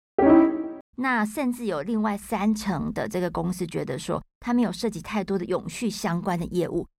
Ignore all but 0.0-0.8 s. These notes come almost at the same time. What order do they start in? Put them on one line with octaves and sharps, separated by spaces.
G4 C#4 D#4 E4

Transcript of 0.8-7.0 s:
那甚至有另外三成的这个公司觉得说，他没有涉及太多的永续相关的业务。